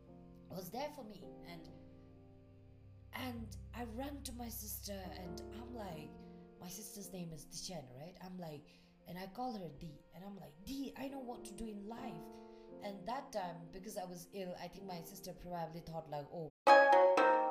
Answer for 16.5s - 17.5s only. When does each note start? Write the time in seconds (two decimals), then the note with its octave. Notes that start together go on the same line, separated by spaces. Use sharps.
16.67 C#4 D#5 G#5
16.92 F#3
17.17 D#3 A#3 C4